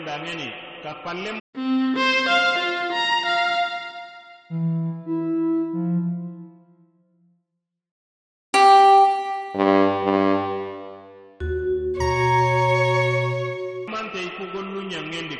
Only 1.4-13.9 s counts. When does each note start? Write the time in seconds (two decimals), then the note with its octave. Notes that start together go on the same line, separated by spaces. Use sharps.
1.56 C4
1.97 C5
2.29 F5
2.58 F4
2.93 A#5
3.26 F5
4.50 E3
5.06 E4
5.73 F3
8.54 G4
9.55 G2
10.03 G2
11.40 D#2 F#4
12.00 B2 C#5 A#5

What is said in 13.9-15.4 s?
mante ku gollu nyangendi